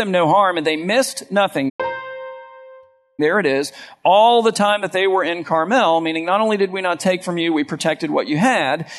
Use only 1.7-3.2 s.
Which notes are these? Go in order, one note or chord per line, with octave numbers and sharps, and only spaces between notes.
C5 A#5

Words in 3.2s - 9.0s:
There it is. All the time that they were in Carmel, meaning not only did we not take from you, we protected what you had.